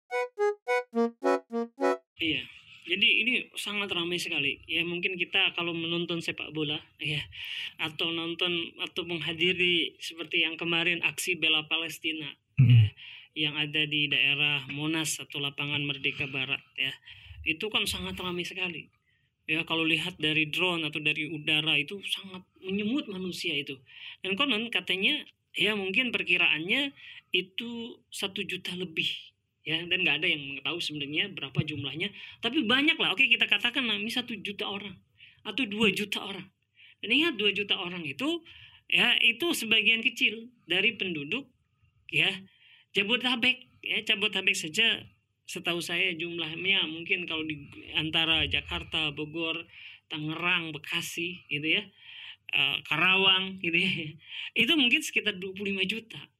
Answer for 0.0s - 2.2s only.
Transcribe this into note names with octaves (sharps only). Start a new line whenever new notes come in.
B4 F#5
G#4
B4 F#5
A#3
C#4 F#4 B4 E5
A#3
C#4 F#4 B4 E5